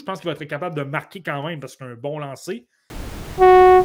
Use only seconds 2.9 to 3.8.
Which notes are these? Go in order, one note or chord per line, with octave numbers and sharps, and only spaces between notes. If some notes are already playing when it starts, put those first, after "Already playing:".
F#4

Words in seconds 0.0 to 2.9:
Je pense qu'il va être capable de marquer quand même parce qu'il a un bon lancer.